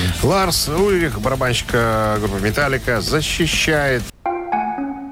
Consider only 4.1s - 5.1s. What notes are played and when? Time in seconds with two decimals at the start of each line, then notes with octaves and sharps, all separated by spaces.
4.26 F4 F5 G5
4.52 A3 F#5 G#5
4.78 C#4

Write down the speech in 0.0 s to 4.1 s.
Ларс Ульрих, барабанщик э, группы «Металлика», защищает